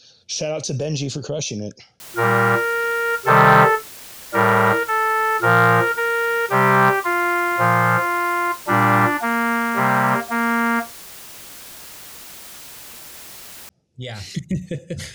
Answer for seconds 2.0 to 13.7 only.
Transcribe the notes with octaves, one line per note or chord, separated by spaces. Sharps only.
A#2 G3 A#4
C3 D#3 G3 A4
A2 G3 A#4
A4
A#2 F3 A#4
A#4
C3 G3 G4
F4
A#2 F3
A#2 G3 D4
A#3
C3 G3
A#3